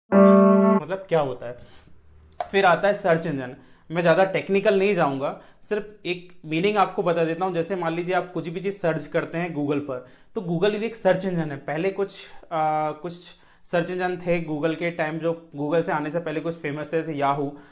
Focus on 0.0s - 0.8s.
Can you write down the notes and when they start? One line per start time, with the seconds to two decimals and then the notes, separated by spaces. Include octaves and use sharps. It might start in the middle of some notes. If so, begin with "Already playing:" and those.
0.12 G3 A3